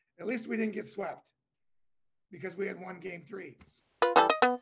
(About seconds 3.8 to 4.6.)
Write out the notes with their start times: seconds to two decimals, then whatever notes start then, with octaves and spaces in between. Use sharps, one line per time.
4.02 F4 B4
4.16 E3 G3 A4
4.30 D#5
4.42 B3